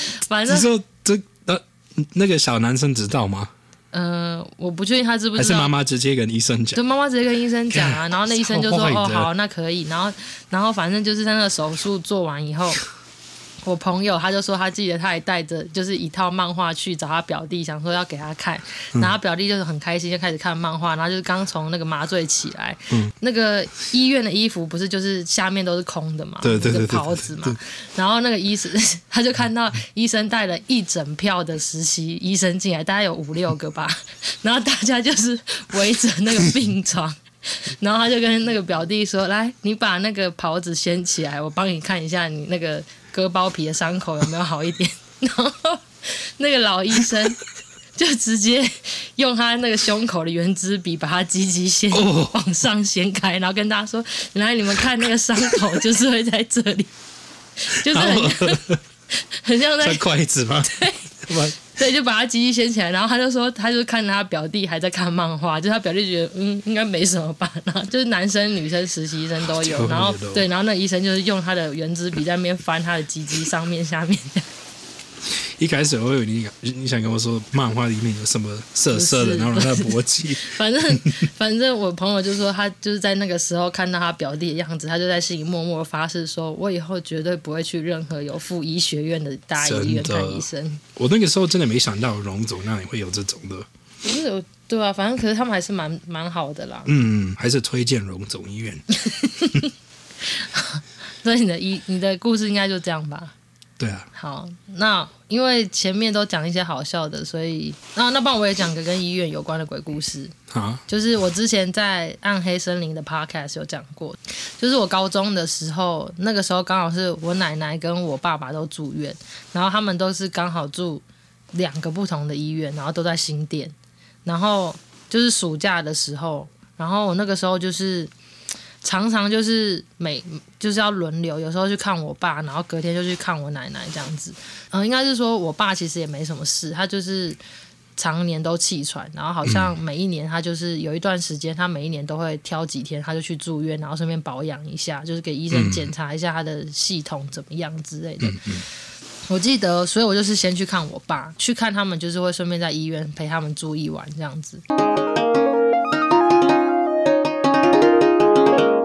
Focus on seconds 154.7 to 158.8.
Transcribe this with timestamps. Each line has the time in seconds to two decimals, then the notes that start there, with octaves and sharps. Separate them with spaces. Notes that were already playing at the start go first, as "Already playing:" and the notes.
Already playing: C#4 D#4
154.78 G#3
154.88 D#5
154.96 G#3 C#5
155.07 A#4
155.16 A#3
155.35 C#4
155.46 C#5
155.53 A#4
155.73 F5
155.85 D#6
155.92 D#4 F6
156.02 D#6
156.11 F4 A#5
156.21 G#5
156.30 F4
156.42 C#4
156.49 D#4
156.69 F5
156.87 D#5
157.06 D#4 C#5
157.25 D#4
157.44 C#4
157.54 D#4
157.63 F4
157.73 D#4 G#4
157.82 F4 A#4
157.92 A#4
158.01 D#4 G#4
158.20 G#3
158.36 C#4
158.46 A#3
158.53 C#5
158.58 G#3 A#4